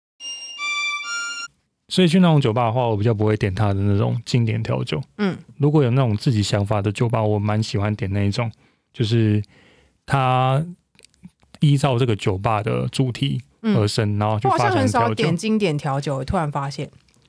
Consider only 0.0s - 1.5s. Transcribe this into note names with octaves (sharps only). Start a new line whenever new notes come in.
F7
D6
F6